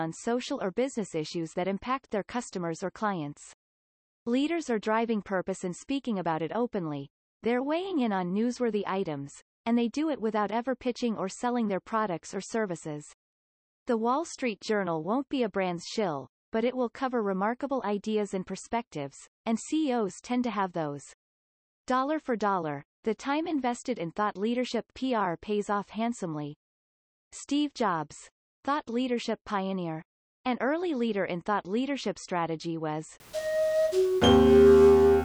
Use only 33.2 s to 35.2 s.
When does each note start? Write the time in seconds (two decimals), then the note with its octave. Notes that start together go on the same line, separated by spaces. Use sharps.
33.34 D#5
33.92 F#4
34.22 D#2 C4 G4 G7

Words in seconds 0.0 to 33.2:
on social or business issues that impact their customers or clients. Leaders are driving purpose and speaking about it openly. They're weighing in on newsworthy items, and they do it without ever pitching or selling their products or services. The Wall Street Journal won't be a brand's shill, but it will cover remarkable ideas and perspectives, and CEOs tend to have those. Dollar for dollar, the time invested in thought leadership PR pays off handsomely. Steve Jobs, thought leadership pioneer. An early leader in thought leadership strategy was,